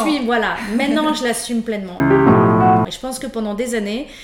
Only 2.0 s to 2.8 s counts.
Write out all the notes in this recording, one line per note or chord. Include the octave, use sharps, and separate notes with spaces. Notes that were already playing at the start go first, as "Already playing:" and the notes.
Already playing: C#2 C#3 E3
G4
B1 A2 F3
F#4